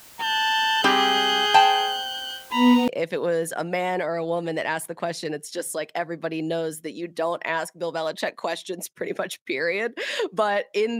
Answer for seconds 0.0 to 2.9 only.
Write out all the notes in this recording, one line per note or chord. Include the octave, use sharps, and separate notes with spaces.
A5 F#6 G6
G3 C4 G4 G#4
C5 G5 A5
B3 A#5 B5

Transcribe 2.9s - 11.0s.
if it was a man or a woman that asked the question, it's just like everybody knows that you don't ask Bill Belichick questions, pretty much, period. But in